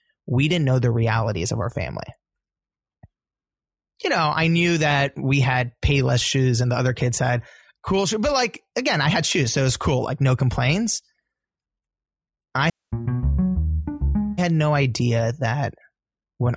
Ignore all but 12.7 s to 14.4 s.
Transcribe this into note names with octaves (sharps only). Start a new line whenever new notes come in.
A#2
B2
C#2
F#3
D#2
D4
C#2
G#3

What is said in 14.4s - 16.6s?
had no idea that when